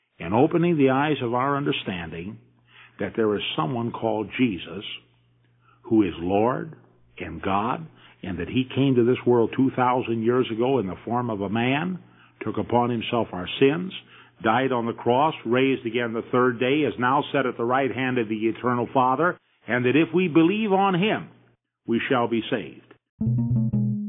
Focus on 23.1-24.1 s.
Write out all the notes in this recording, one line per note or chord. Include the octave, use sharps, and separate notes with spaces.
A3
B2
A#3
B2
A3
B2 G#3